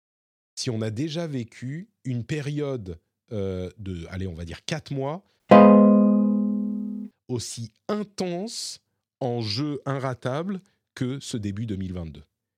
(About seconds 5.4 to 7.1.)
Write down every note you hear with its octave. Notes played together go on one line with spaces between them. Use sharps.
G#3 B3 B4 C5 D#5 F5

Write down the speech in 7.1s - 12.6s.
aussi intense en jeu inratable que ce début 2022.